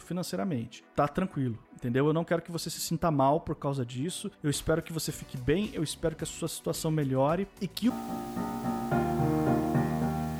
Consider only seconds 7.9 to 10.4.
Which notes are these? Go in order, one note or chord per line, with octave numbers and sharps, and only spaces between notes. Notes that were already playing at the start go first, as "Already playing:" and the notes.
Already playing: A#1
A#1
A#1
A#1
D#2 F4
D#3
D#2 F4
D#2
D#2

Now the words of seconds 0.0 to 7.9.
financeiramente. Tá tranquilo, entendeu? Eu não quero que você se sinta mal por causa disso. Eu espero que você fique bem, eu espero que a sua situação melhore e que